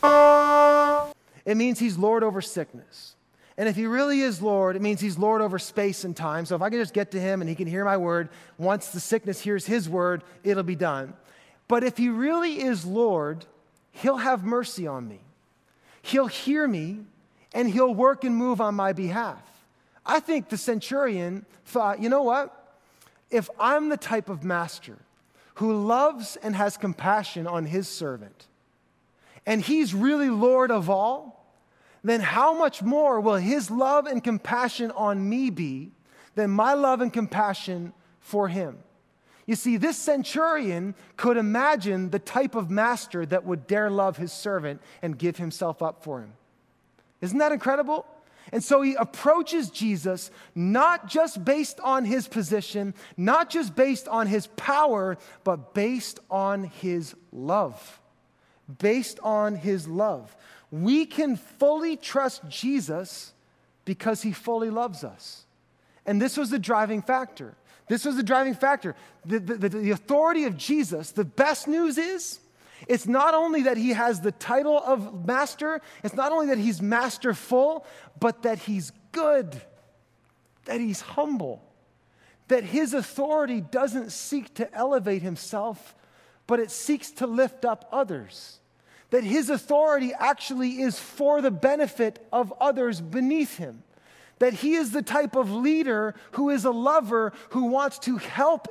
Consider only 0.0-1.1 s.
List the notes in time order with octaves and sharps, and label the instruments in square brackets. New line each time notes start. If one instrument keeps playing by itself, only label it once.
[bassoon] D4 [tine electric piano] D5 A5 C#6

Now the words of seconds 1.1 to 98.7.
it means he's Lord over sickness. And if he really is Lord, it means he's Lord over space and time. So if I can just get to him and he can hear my word, once the sickness hears his word, it'll be done. But if he really is Lord, he'll have mercy on me. He'll hear me and he'll work and move on my behalf. I think the centurion thought, you know what? If I'm the type of master who loves and has compassion on his servant, and he's really Lord of all, then how much more will his love and compassion on me be than my love and compassion for him? You see, this centurion could imagine the type of master that would dare love his servant and give himself up for him. Isn't that incredible? And so he approaches Jesus not just based on his position, not just based on his power, but based on his love. Based on his love. We can fully trust Jesus because he fully loves us. And this was the driving factor. This was the driving factor. The, the, the, authority of Jesus, the best news is it's not only that he has the title of master, it's not only that he's masterful, but that he's good, that he's humble, that his authority doesn't seek to elevate himself, but it seeks to lift up others that his authority actually is for the benefit of others beneath him. That he is the type of leader who is a lover who wants to help